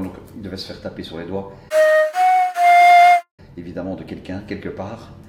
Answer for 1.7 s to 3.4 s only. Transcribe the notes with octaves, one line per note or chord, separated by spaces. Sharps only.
D#5
F#5
F5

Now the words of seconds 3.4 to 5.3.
évidemment, de quelqu'un, quelque part,